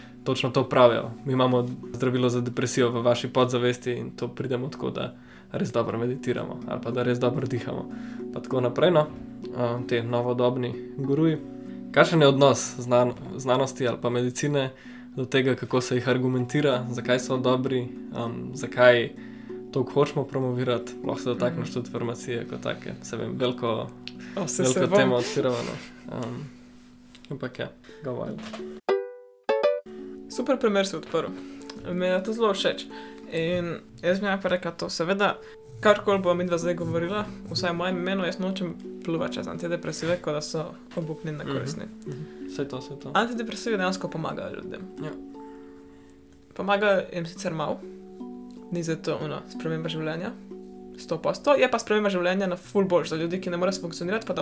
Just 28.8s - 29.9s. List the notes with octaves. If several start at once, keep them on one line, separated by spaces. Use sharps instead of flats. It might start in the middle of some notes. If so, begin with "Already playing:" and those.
G4 B4
A4 C#5
B4 D5